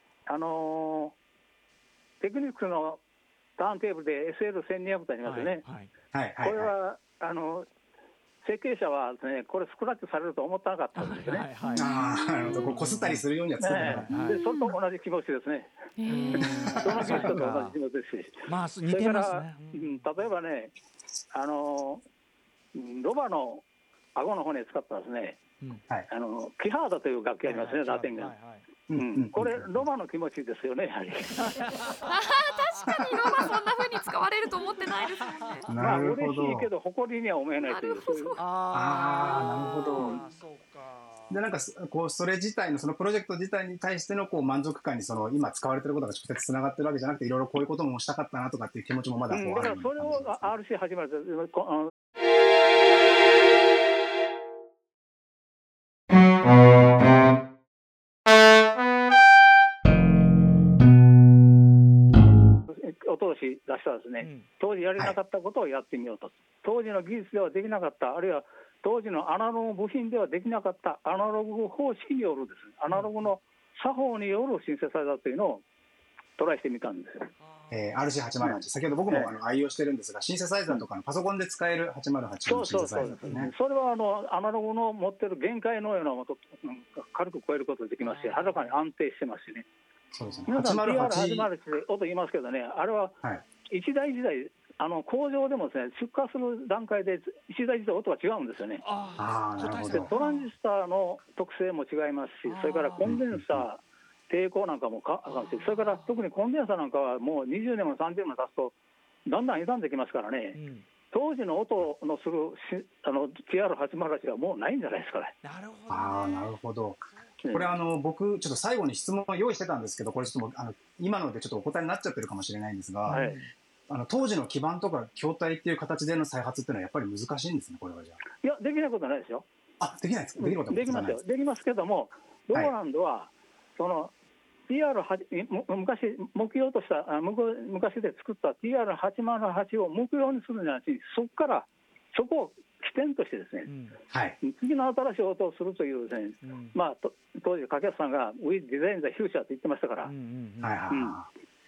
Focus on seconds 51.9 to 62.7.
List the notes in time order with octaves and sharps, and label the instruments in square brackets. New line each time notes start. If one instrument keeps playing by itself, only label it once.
[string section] F4 G4 A#4 E5 F5 G#5
[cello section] F#3
B2
C3
[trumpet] A3
B3
G5
[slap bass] F1 D#3
B2 B3
A1 G#2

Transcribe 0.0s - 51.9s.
あのテクニックの ターンテーブルで SL1200 とありますよね、はいはいはいはい。これはあの設計者はですね、これ、スクラッチされると思ってなかったんですよね。はいはいああ、なるほど。こすったりするようには作ってなかった。ねえでそれと同じ気持ちですね、その技術と同じ気持ちですし。まあす似それから、てますねう。ん、例えばね、あのうんロバの顎の骨使ったですね、はい。あのキハーダという楽器ありますね、ラテンが。はいはいうん、これ、ロバの気持ちですよね、やはり。確かにロバそんな風に使われると思ってないですよね。まなあ、るほど。嬉しいけど、誇りには思えないという。あーなるほどあーそうか。で、なんかす、こう、それ自体の、そのプロジェクト自体に対しての、こう、満足感に、その、今使われてることが直接つながってるわけじゃなくて、いろいろこういうこともしたかったなとかっていう気持ちもまだこう、うん、だからそれをあ RC 始まる